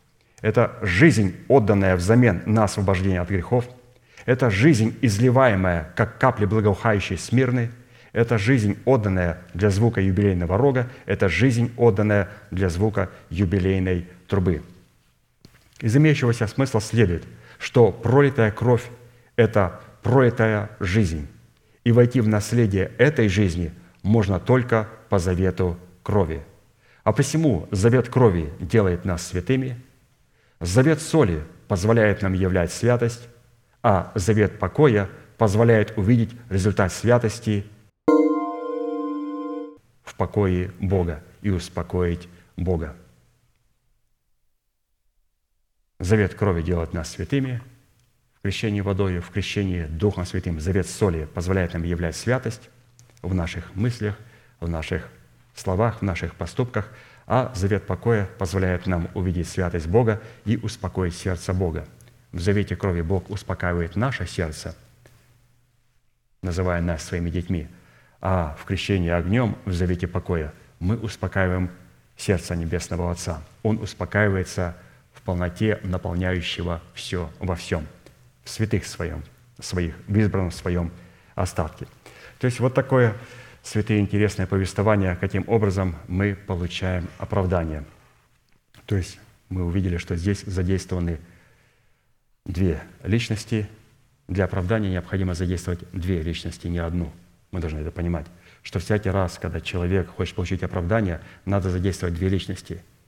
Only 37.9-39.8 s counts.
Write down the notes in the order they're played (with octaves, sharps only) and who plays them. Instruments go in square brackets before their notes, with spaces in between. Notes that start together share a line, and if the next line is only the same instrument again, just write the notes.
[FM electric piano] D4 D#4 A#4 B4 F5 C6